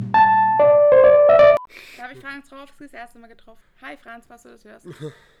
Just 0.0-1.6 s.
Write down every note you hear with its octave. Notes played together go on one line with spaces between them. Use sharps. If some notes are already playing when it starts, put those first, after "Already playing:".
Already playing: A#2 G3
A5
D5
C5
D5
E5
D5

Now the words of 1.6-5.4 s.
Da habe ich Franz Trowowski das erste Mal getroffen. Hi Franz, was du das hörst.